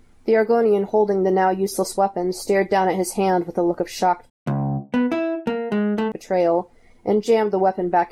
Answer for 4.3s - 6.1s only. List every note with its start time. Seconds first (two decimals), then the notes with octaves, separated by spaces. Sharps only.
4.47 C#2
4.94 B3
5.12 E4
5.47 A#3
5.72 G#3
5.98 A3